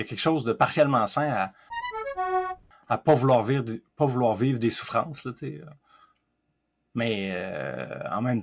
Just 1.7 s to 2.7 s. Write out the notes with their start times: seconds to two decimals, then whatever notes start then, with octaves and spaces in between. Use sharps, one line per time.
1.71 A#5
1.82 B5
1.93 A4
2.05 C#5
2.16 F#4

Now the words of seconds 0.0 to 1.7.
quelque chose de partiellement sain à,